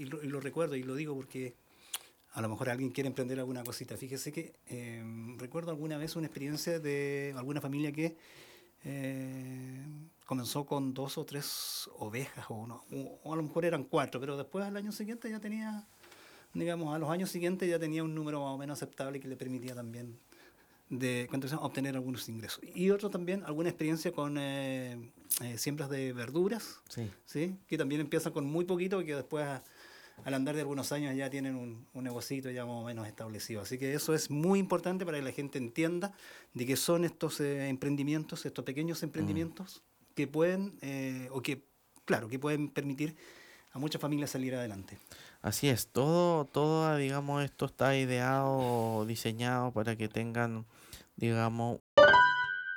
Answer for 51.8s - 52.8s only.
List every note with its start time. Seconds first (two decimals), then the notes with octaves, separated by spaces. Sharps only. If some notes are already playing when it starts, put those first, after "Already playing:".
51.98 D5
52.03 F#6
52.08 G6
52.13 B5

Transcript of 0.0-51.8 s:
lo, recuerdo y lo digo porque a lo mejor alguien quiere emprender alguna cosita. Fíjese que eh, recuerdo alguna vez una experiencia de alguna familia que eh, comenzó con dos o tres ovejas o, uno, o, a lo mejor eran cuatro, pero después al año siguiente ya tenía, digamos, a los años siguientes ya tenía un número más o menos aceptable que le permitía también de obtener algunos ingresos. Y otro también, alguna experiencia con eh, eh, siembras de verduras, sí. sí. que también empiezan con muy poquito y que después al andar de algunos años ya tienen un, un negocito ya más o menos establecido. Así que eso es muy importante para que la gente entienda de qué son estos eh, emprendimientos, estos pequeños emprendimientos mm. que pueden, o que, claro, que pueden permitir a muchas familias salir adelante. Así es, todo, todo, digamos, esto está ideado, diseñado para que tengan, digamos,